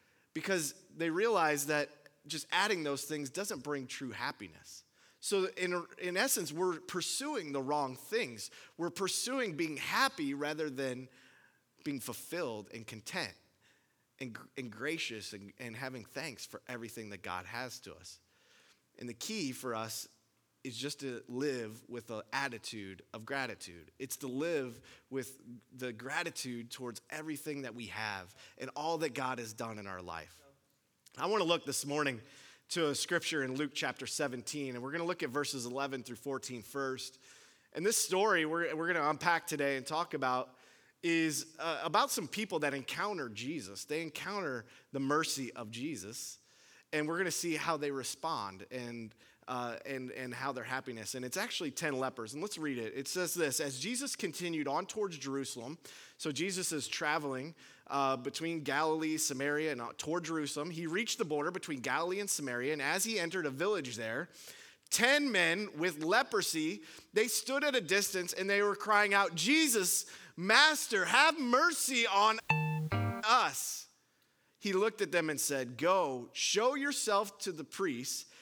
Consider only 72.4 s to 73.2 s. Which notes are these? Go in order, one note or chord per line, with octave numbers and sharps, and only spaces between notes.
D#3 A5
G#2 G3 A#3